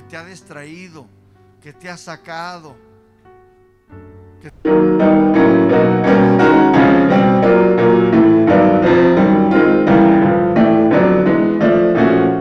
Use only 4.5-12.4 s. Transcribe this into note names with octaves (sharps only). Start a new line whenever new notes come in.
D#3 F#3 A#3
D#3 G3 B3 D#4
A2 F#3 A#3 C#4
B2 F#3 A#3 D#4 F#4
B2 G3 A#3 C#4
D#3 G#3 C#4 F#4 A#4
F2 C#3 F3 G#3 C#4
B2 G3 C4
F#3 A#3 D4 F4
A#2 F#3 A#3
A2 E3 A3
G2 D#3 F#3 B3 D4
F2 C3 F3
F#2 D#3 G3
D#3 G#3 C4 F4
E2 C#3 E3 G3 A#3
G2 D3 F3
A2 E3 A3 D4 G4
F2 D3 F#3 B3 D4
E3 G#3 B3
F3 A3 D4
A#2 F3 A3 C#4 F#4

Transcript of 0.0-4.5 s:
te ha distraído, que te ha sacado, que